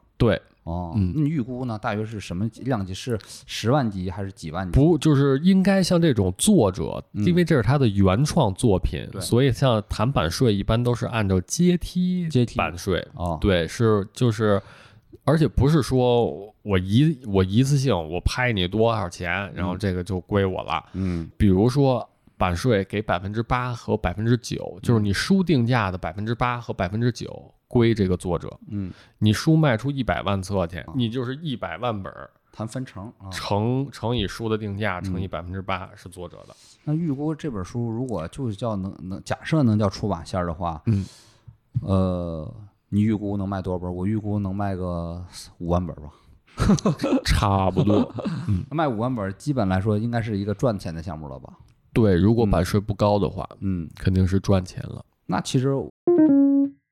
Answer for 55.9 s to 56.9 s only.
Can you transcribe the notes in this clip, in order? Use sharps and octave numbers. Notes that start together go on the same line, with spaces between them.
F4
D#4
C#4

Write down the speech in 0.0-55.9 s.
对，哦，嗯那你预估呢？大约是什么量级？是十万级还是几万级？不，就是应该像这种作者，嗯因为这是他的原创作品，对所以像谈版税一般都是按照阶梯阶梯版税。哦，对，是就是，而且不是说我一我一次性我拍你多少钱，然后这个就归我了。嗯比如说版税给百分之八和百分之九，就是你书定价的百分之八和百分之九归这个作者。嗯，你书卖出一百万册去，你就是一百万本儿，谈分成啊。乘乘以书的定价乘以百分之八是作者的。那预估这本书如果就是叫能能假设能叫出版线儿的话，嗯，呃，你预估能卖多少本儿？我预估能卖个五万本儿吧。差不多。卖五万本，基本来说应该是一个赚钱的项目了吧？对，如果版税不高的话，嗯，肯定是赚钱了。那其实